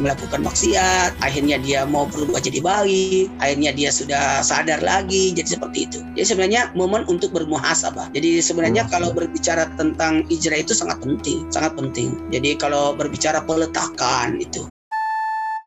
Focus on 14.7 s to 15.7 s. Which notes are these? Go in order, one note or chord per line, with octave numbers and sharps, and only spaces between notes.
A5